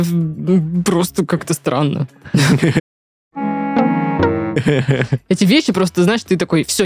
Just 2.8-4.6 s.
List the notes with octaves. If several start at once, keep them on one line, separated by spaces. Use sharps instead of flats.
E3 G#3 C#4
D#3 F3 G#3 A#3 C4
F#2 A2 A#4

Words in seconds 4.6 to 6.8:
Эти вещи просто, знаешь, ты такой, все,